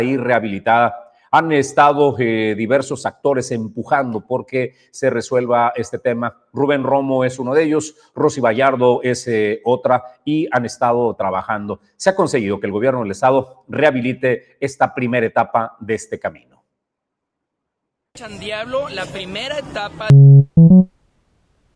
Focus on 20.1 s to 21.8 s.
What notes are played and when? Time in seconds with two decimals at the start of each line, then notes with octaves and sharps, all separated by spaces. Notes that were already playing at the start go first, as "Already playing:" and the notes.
Already playing: C#3
20.57 E3
20.70 F#3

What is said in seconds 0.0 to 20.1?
y rehabilitada han estado eh, diversos actores empujando porque se resuelva este tema. Rubén Romo es uno de ellos, Rosy Vallardo es eh, otra y han estado trabajando. Se ha conseguido que el gobierno del estado rehabilite esta primera etapa de este camino. Chandiablo, la primera etapa